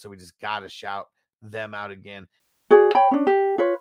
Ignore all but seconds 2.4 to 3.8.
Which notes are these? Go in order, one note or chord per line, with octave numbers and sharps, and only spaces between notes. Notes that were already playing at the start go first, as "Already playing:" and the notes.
F#4 G#4 D5
C#5 G5 B5
C#4 D4
G4
F4 B4 C#5